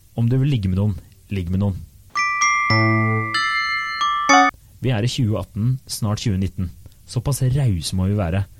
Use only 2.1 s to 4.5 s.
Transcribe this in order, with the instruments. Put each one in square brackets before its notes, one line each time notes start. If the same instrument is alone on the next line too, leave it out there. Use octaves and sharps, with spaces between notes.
[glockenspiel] D6 B6 D7
D6 C7
[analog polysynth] A2 [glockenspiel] B6
[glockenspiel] E6 A6 F#7 [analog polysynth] C7
[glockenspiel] D6
[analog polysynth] C#4 F#5 [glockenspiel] D#6 A6 C#7